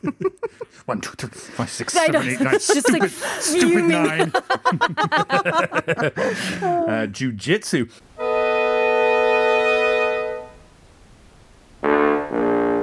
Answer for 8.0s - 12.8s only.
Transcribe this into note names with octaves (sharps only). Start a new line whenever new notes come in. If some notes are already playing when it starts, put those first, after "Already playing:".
B3 A4 B4 D#5
D2
A#1